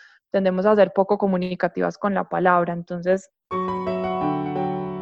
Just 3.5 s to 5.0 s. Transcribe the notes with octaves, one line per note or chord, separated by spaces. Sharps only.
F#3 C#6
B5
F#3 E5
F#5
D3 G5
F#5
F#3 G5